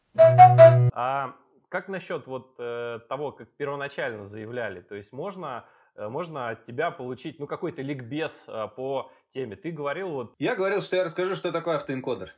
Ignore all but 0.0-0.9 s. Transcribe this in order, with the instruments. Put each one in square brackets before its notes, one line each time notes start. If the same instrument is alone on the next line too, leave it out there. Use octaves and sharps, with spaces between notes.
[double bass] B2 [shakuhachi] E5
[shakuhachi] F#5
E5